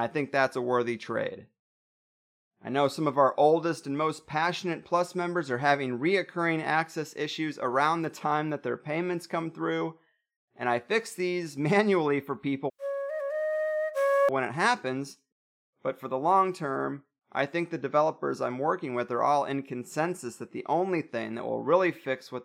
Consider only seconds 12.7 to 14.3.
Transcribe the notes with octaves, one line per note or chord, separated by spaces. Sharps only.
C#5
D#5
C#5
D#5
C#5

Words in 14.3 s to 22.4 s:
when it happens, but for the long term, I think the developers I'm working with are all in consensus that the only thing that will really fix what